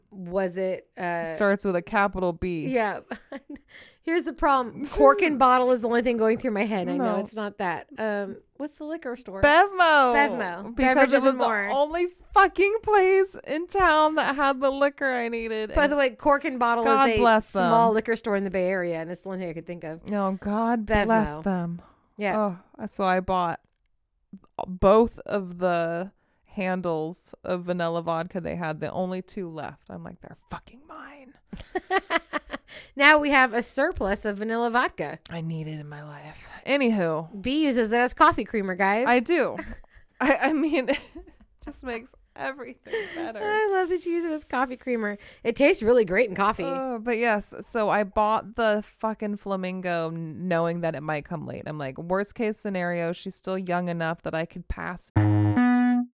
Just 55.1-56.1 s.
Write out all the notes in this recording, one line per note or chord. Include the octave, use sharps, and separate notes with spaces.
G#2
B3